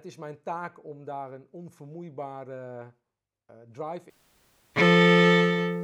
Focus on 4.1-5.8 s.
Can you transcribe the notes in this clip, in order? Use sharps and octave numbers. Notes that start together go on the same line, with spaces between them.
F3 A4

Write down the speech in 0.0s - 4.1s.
is mijn taak om daar een onvermoeibare drive